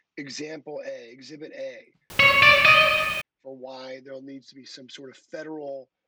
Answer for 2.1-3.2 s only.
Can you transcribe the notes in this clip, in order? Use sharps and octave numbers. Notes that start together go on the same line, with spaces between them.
C#5
D5
D#5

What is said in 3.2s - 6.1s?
for why there needs to be some sort of federal